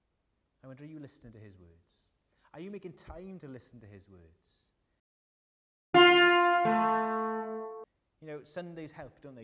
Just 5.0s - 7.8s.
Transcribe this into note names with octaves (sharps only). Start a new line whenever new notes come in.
F4
A3